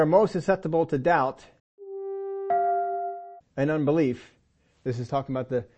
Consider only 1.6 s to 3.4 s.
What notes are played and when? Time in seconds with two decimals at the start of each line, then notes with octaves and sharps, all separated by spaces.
1.81 G4
2.50 F5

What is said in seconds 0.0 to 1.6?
are most susceptible to doubt